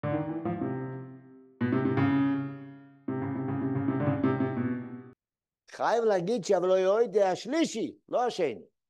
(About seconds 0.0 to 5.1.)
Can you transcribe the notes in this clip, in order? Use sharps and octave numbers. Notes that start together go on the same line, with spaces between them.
D3
D#3
E3
F3
C3
B2
C3
C3
C#3
C3
C#3
C3
C#3
C3
C#3
C3
D3
C#3
C3
C3
B2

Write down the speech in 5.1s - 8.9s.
חייב להגיד שהוולא יועיד זה השלישי, לא השני.